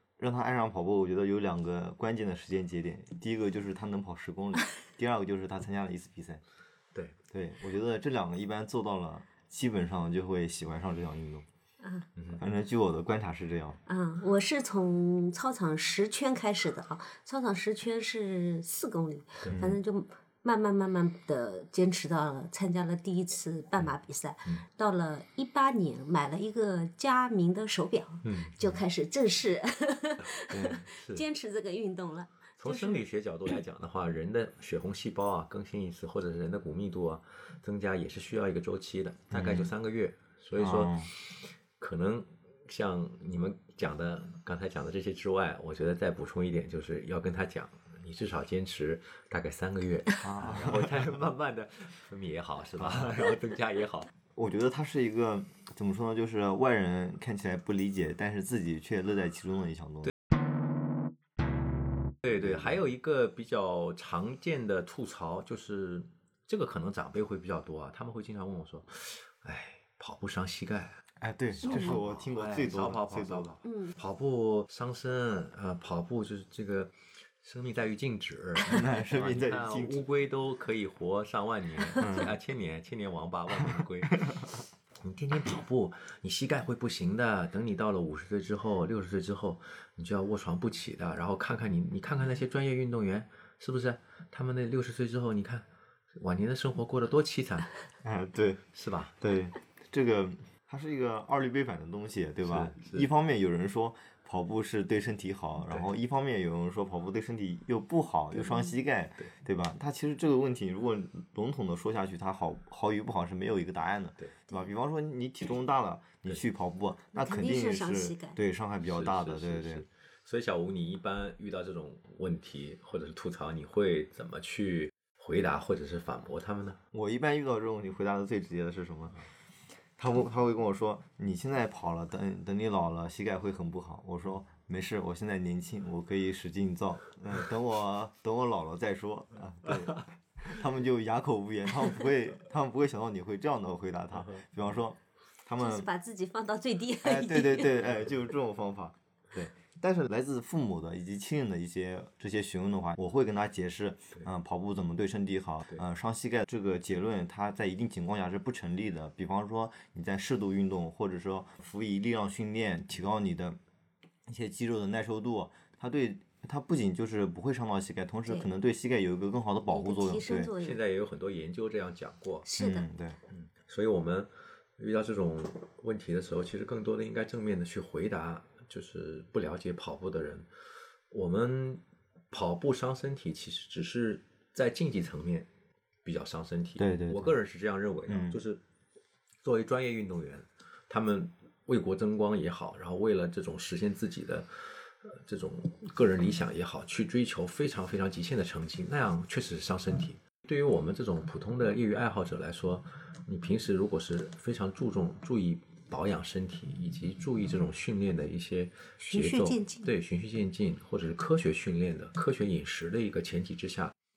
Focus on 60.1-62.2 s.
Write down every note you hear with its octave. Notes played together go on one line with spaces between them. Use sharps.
D3 E3 A#3 B3
C#2 B2 E3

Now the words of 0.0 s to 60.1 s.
让他爱上跑步，我觉得有两个关键的时间节点。第一个就是他能跑十公里，第二个就是他参加了一次比赛。对，对我觉得这两个一般做到了，基本上就会喜欢上这项运动。嗯反正据我的观察是这样。嗯，我是从操场十圈开始的啊，操场十圈是四公里，反正就慢慢慢慢的坚持到了参加了第一次半马比赛，到了一八年买了一个佳明的手表，就开始正式是。坚持这个运动了。从生理学角度来讲的话，人的血红细胞啊更新一次，或者是人的骨密度啊增加，也是需要一个周期的，大概就三个月。所以说哦，可能像你们讲的刚才讲的这些之外，我觉得再补充一点，就是要跟他讲，你至少坚持大概三个月，啊 然后再慢慢的分泌也好，是吧？然后增加也好， 我觉得它是一个怎么说呢，就是外人看起来不理解，但是自己却乐在其中的一项东西。